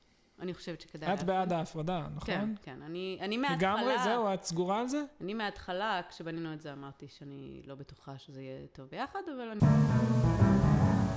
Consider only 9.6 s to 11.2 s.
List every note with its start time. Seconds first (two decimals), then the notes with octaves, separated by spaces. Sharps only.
9.62 D3 A3 A#3
9.89 B2 A3
10.23 A#1 E3
10.38 F#2 A2 C3 G3
10.63 B1 D3 G#3
10.78 F#2 A2 C#3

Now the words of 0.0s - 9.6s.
אני חושבת שכדאי להפריד. את בעד ההפרדה, נכון? כן, כן. אני, אני מההתחלה... לגמרי? זהו? את סגורה על זה? אני מההתחלה, כשבנינו את זה, אמרתי שאני לא בטוחה שזה יהיה טוב ביחד, אבל אני